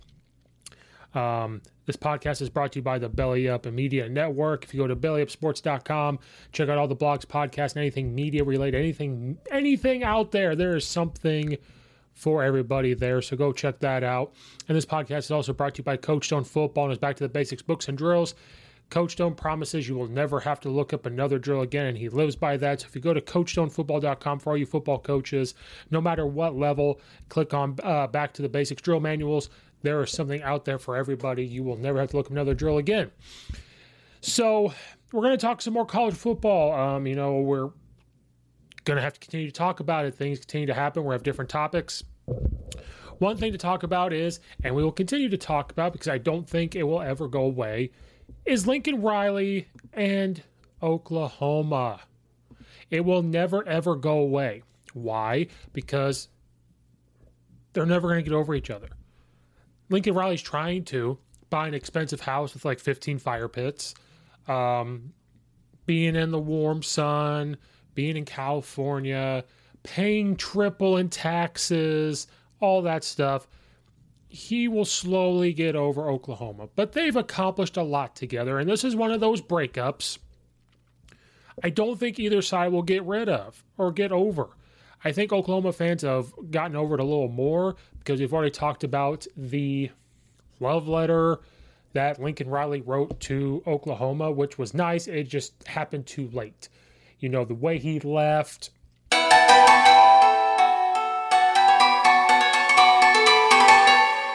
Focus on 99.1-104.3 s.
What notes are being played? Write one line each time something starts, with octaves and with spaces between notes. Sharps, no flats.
E4 F#5
F#5 A5
B4 G5 B5
A5 C#6
E4 G5 B5
A4
F#4
A4
F#4 F#5 A5
G5 B5
C#5
B5 D6
F#4 A5 C#6
F#5 A5
C#5
A5 C#6
C#6
F#4 B5 D6
A5 C#6
A4
B5 D6
G4 C#6
B5
A5 C#6
C#5